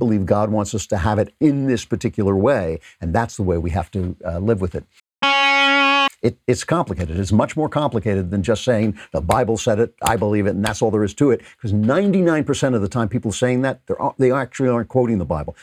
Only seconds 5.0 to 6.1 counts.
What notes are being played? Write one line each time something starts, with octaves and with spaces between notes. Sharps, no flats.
C#4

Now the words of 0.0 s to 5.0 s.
believe God wants us to have it in this particular way, and that's the way we have to uh, live with it.